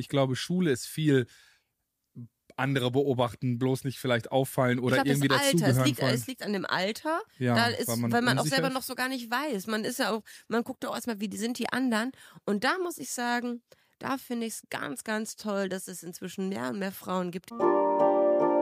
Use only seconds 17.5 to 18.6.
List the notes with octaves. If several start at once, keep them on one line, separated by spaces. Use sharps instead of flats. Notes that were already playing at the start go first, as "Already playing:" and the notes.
Already playing: A#3
G3 D4 F4 A#4
D4 G4 C5 F5
D4 F4 A#4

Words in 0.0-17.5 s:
Ich glaube, Schule ist viel andere beobachten, bloß nicht vielleicht auffallen oder glaub, irgendwie das Alter, es liegt, es liegt an dem Alter, Ja, da ist, weil man weil man auch selber noch so gar nicht weiß. Man ist ja auch, man guckt auch erstmal, wie sind die anderen. Und da muss ich sagen, da finde ich es ganz, ganz toll, dass es inzwischen mehr und mehr Frauen gibt,